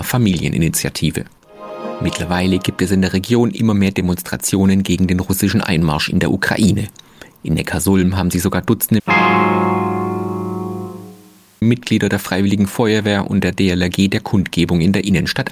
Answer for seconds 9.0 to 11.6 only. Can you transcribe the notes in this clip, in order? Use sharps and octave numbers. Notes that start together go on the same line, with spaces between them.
G#2 F#3 F4 G#4 G#5 C6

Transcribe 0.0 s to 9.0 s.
Familieninitiative. Mittlerweile gibt es in der Region immer mehr Demonstrationen gegen den russischen Einmarsch in der Ukraine. In Neckarsulm haben sich sogar Dutzende